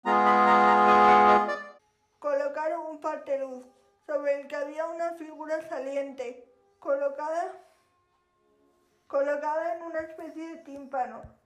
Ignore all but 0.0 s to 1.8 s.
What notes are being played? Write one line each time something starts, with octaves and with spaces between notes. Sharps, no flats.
G#3 B3 F4 G#4 A#5
B5
A#5
A#5
G#5
F#5
D#5
D5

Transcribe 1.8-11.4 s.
colocar un parteluz sobre el que había una figura saliente colocada, colocada en una especie de tímpano